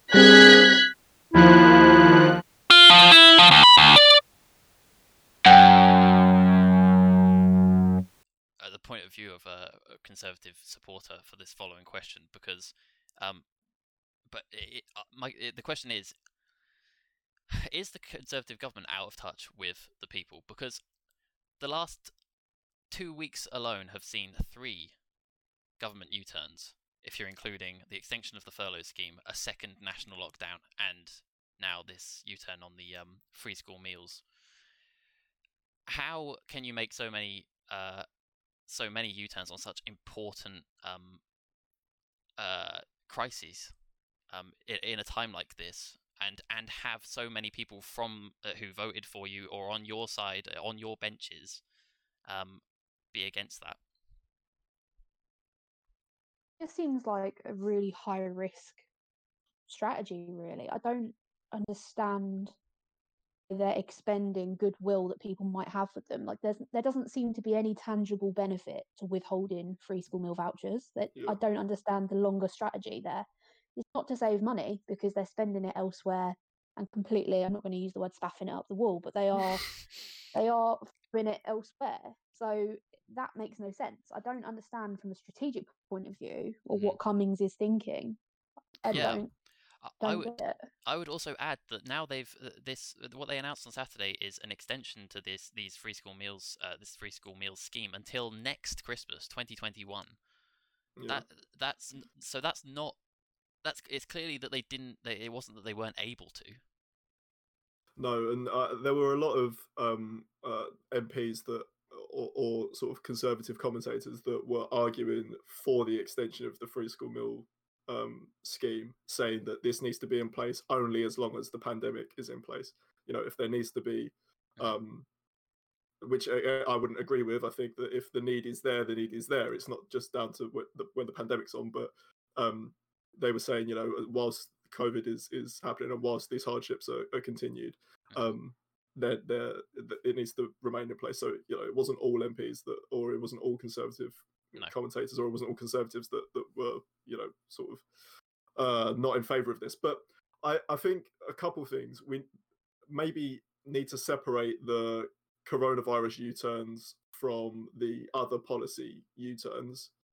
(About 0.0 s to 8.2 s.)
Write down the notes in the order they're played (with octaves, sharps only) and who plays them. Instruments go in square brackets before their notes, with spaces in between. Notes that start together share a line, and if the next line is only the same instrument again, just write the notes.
[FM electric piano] G3 C4 [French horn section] A#3 D4 G#4 [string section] F#6 G#6 B6
[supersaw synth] D#2 F3 F#6 [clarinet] E4
[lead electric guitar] F4
F3
E4
F3
D2
B5
D2
D5
[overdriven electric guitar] F#2 [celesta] F#5 G5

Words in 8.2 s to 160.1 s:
uh, the point of view of a, a conservative supporter for this following question because, um, but it, uh, my it, the question is, is the conservative government out of touch with the people? Because the last two weeks alone have seen three government U-turns. If you're including the extension of the furlough scheme, a second national lockdown, and now this U-turn on the um, free school meals how can you make so many uh, so many U-turns on such important um, uh, crises um, in, in a time like this, and and have so many people from uh, who voted for you or on your side on your benches um, be against that? It seems like a really high risk strategy, really. I don't understand they're expending goodwill that people might have with them. Like there's there doesn't seem to be any tangible benefit to withholding free school meal vouchers. That Yeah. I don't understand the longer strategy there. It's not to save money because they're spending it elsewhere and completely I'm not going to use the word spaffing it up the wall, but they are they are throwing it elsewhere. So that makes no sense. I don't understand from a strategic point of view or Mhm. what Cummings is thinking. I Yeah, don't I, I don't would. I would also add that now they've uh, this uh, what they announced on Saturday is an extension to this these free school meals uh, this free school meals scheme until next Christmas 2021. Yeah. That that's so that's not that's it's clearly that they didn't they, it wasn't that they weren't able to. No, and uh, there were a lot of um, uh, MPs that, or, or sort of conservative commentators that were arguing for the extension of the free school meal um, scheme, saying that this needs to be in place only as long as the pandemic is in place. You know, if there needs to be, um, which I, I wouldn't agree with. I think that if the need is there, the need is there. It's not just down to wh- the, when the pandemic's on, but um, they were saying, you know, whilst COVID is is happening and whilst these hardships are, are continued, um, that there it needs to remain in place. So you know, it wasn't all MPs that, or it wasn't all conservative No. commentators, or it wasn't all conservatives that that were you know sort of uh, not in favour of this. But I I think a couple things we maybe need to separate the coronavirus U-turns from the other policy U-turns